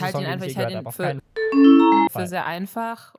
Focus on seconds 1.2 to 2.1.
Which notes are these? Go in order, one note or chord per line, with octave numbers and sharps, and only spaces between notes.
A4
C#4
E4
A#5
G#3